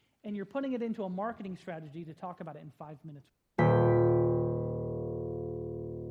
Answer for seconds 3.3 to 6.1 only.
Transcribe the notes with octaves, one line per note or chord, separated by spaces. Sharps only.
D#1 G5 B6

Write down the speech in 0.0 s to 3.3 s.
and you're putting it into a marketing strategy to talk about it in five minutes